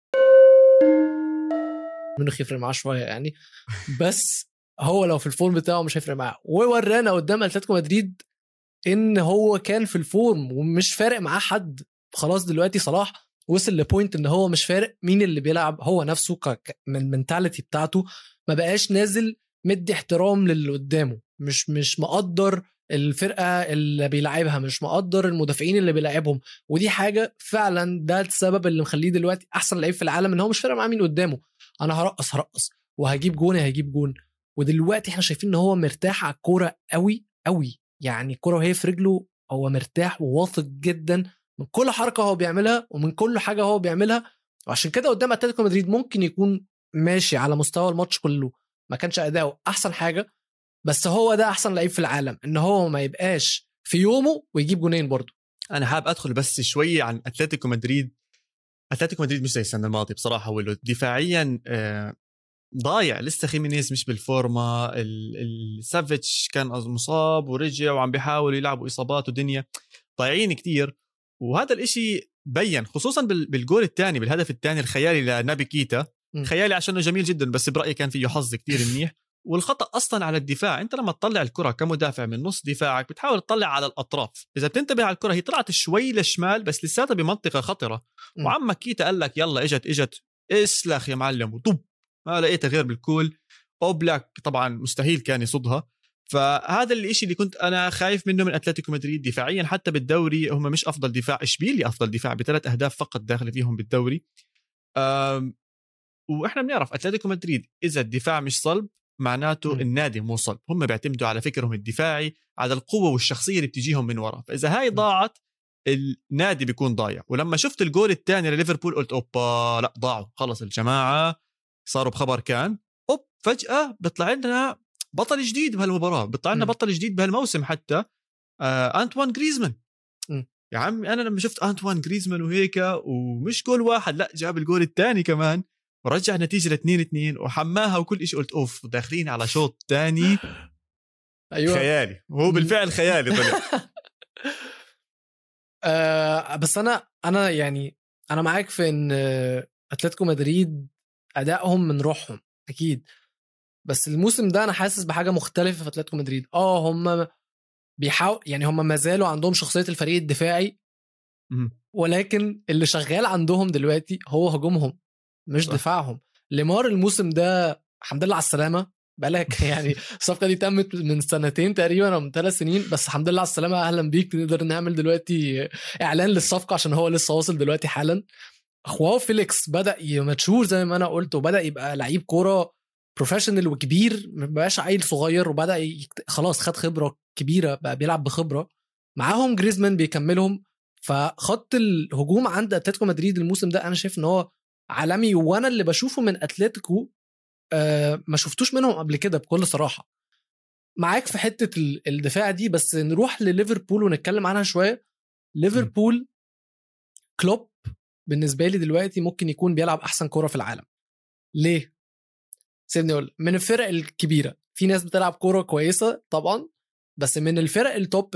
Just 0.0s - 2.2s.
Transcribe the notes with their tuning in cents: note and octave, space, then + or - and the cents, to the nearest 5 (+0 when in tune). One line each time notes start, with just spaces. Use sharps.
C5 +25
D#4 +0
E5 +0